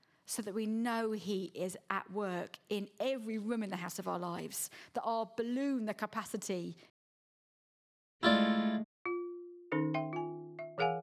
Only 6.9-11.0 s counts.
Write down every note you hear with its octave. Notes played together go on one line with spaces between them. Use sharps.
G#3 A3 E4 F4 D5
F4
D#3 C#4 D#4 A4 A#4
E5 G5 C6
F4 G#5
E5
E3 G#4 A#4 F5 F#5 G#5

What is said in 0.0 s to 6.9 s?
so that we know He is at work in every room in the house of our lives, that our balloon, the capacity,